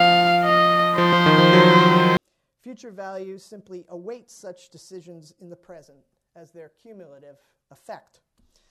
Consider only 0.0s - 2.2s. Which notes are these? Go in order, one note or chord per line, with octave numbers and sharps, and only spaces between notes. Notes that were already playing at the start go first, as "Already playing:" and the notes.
Already playing: F3 F5
D#5
F3 C5
F3
D#3
F3
F#3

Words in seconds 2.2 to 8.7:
Future value simply awaits such decisions in the present as their cumulative effect.